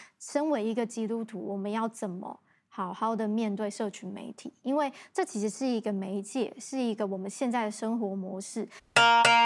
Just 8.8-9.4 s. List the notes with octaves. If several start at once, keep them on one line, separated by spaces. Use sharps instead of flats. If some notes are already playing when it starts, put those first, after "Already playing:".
A#3
A#3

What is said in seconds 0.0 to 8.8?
身为一个基督徒，我们要怎么好好的面对社群媒体，因为这其实是一个媒介，是一个我们现在的生活模式。